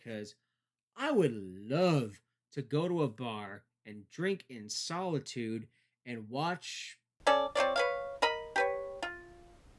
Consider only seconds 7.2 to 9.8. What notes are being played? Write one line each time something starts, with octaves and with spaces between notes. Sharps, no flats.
C#4 A4 D5
C4 F4 C#5 D5
B4 C#5 F5
A#4 D#5 B5
G4 B4 C#5
F4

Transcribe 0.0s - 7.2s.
because I would love to go to a bar and drink in solitude and watch